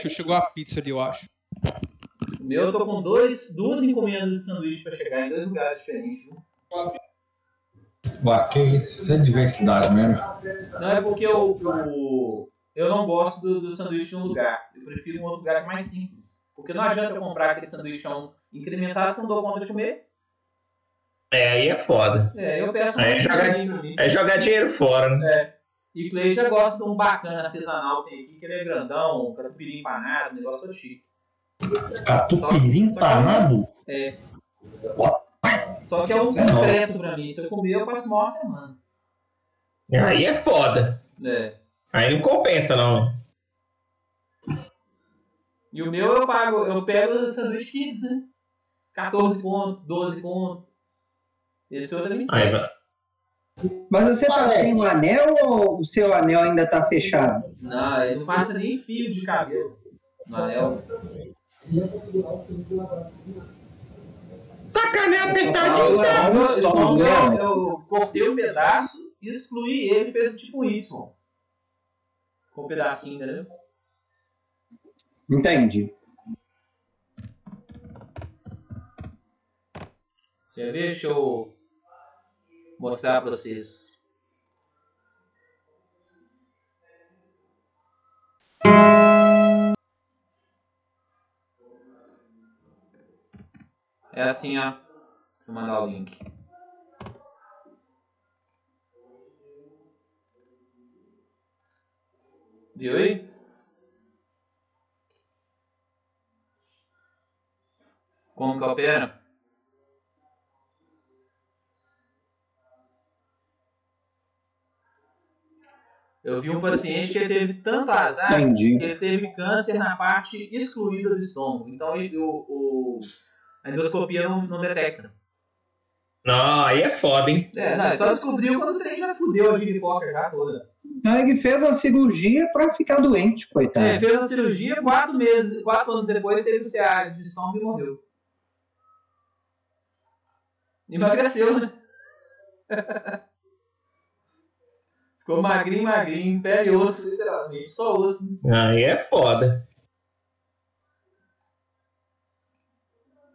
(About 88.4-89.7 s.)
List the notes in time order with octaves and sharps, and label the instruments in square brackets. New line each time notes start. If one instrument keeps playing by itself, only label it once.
[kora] G#3 [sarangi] E5